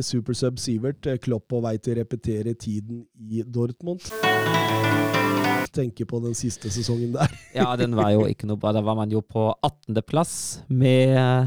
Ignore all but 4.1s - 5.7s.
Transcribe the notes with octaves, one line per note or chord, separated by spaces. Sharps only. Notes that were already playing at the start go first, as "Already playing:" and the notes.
Already playing: A3
A2 F#4
E3
E4
A2
D4
A2
G3 C4
C3
B3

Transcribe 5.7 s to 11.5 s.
Tenker på den siste sesongen der. Ja, den var jo ikke noe bra. Da var man jo på 18.-plass med